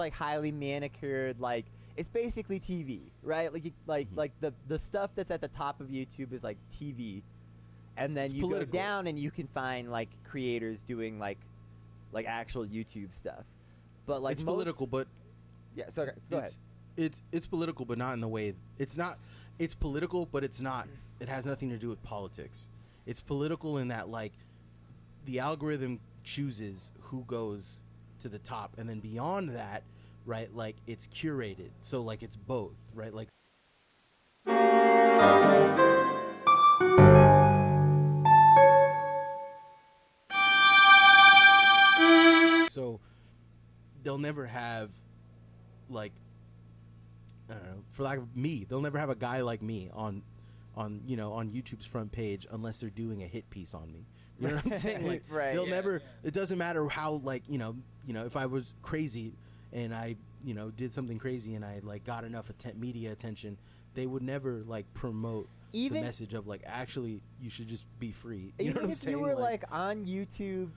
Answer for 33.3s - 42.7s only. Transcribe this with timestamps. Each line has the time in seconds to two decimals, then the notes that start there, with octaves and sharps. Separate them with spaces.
34.47 A3 A#3 C#4 F#4 G4
35.19 G2 G3 G4 D#5 F5
35.42 D3 D#3 G3 A3 C4
35.77 E4 F#4 C5
36.47 D6
36.80 F#4
36.97 G1
37.15 G#5
38.25 A5
38.56 C#5
40.34 G5 D6
41.99 E4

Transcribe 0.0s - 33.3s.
like highly manicured. Like it's basically TV, right? Like like Mm-hmm. like the the stuff that's at the top of YouTube is like TV, and then It's you political. go down and you can find like creators doing like like actual YouTube stuff. But like it's most- political, but Yeah. So okay, go ahead. it's, it's it's political, but not in the way it's not. It's political, but it's not. It has nothing to do with politics. It's political in that like the algorithm chooses who goes to the top, and then beyond that, right? Like it's curated, so like it's both, right? Like